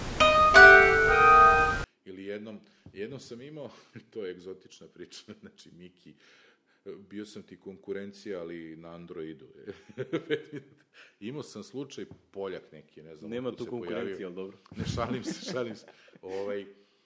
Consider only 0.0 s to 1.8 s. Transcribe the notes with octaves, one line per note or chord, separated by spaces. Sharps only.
D#5
A3 G4 F#5
A#4 G5 D#6